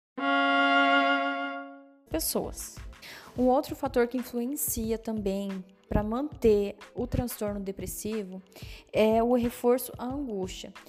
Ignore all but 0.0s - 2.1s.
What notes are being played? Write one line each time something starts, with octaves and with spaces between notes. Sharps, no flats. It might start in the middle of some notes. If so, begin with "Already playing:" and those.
C#4 F5